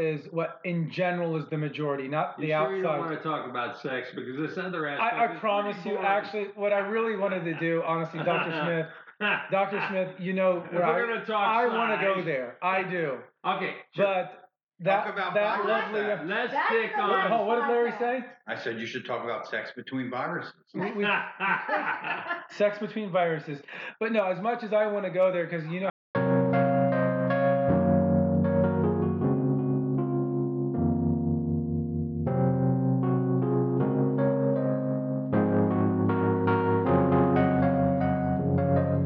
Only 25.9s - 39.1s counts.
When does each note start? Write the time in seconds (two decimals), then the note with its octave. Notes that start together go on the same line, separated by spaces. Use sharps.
26.15 C3 F#3 C4 A#4 C#5
26.53 C#5 F5
26.92 C5 D#5
27.30 C#5 F5
27.68 F#2 D#3 F#3 A#3
28.44 A#4 C#5
28.64 F#4 A#4
28.84 F4 G#4
29.02 F#4
29.21 C#3 G#3 C4 F#4
29.59 F#4
29.98 F4
30.74 F2 D#3 A#3
32.26 C3 F#3 C4
33.03 F#4
33.42 F4 G#4
33.80 C#3 G#3 C4 F#4 A#4
34.18 A#4 C#5
34.56 C5 D#5
35.33 G#2 F3 G#3 C4 G#4 C5
35.71 F#4
36.09 F#4 A#4
36.47 F#4 A#4
36.85 F2 C#3 F#3 C4 F4 G#4
37.12 F4 G#4
37.36 D#5 F#5
37.62 C#5 F5
38.00 D#5 F#5
38.38 F#2 C#3 F3
38.58 C#5 F5
38.76 C5 D#5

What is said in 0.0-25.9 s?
is what in general is the majority, not You the sure you don't want to talk about sex because this other aspect. I, I is promise you, actually, what I really wanted to do, honestly, Dr. Smith, Dr. Smith, you know where we're I, going to talk I want to go there. I do. Okay, sure. But that, Talk about that viruses. lovely. let's That's stick on. Oh, what did Larry say? I said you should talk about sex between viruses. We- we- sex between viruses. But no, as much as I want to go there, because you know